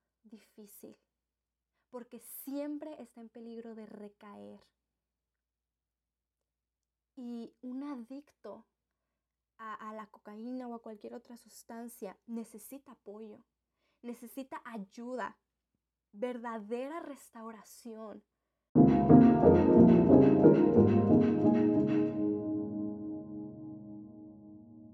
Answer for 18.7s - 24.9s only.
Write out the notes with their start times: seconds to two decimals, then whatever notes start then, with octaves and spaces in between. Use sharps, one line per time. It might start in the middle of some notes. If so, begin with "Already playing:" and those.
18.75 C#2 C3 D#3
19.09 C3 D#3 A#3
19.43 F2 D#3 G#3 D#4 A#4
19.76 C2 A#2 F3
20.09 C#3 G3 C4 D#4 G#4
20.43 D#3 G#3 C#4 F4 A#4
20.76 G#2 G3 A#3 F4
21.09 C3 D#3 A#3 D#4 G#4
21.42 A#2 G#3 D#4 G#4
21.75 C#3 G#3 D#4